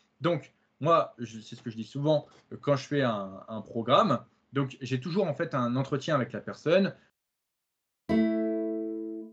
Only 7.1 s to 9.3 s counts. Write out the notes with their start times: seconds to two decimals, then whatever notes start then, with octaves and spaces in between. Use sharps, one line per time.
8.09 A3 E4